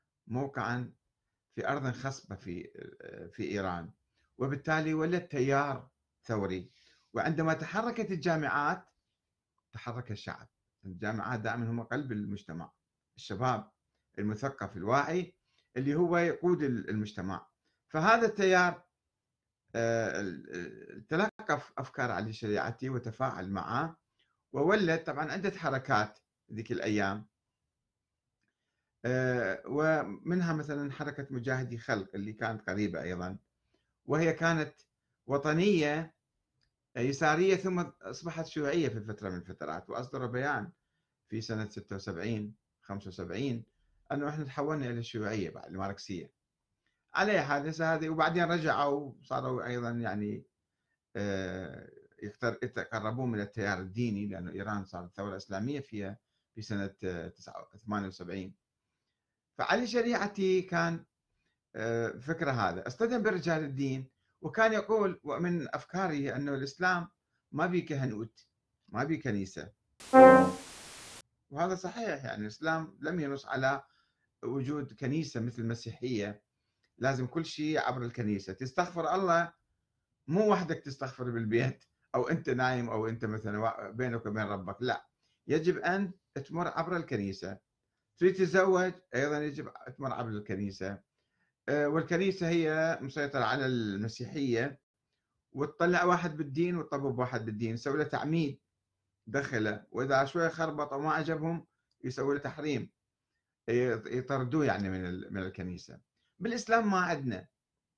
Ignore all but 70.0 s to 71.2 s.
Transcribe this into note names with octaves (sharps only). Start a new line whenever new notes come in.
F#2 D#3 F#3 C4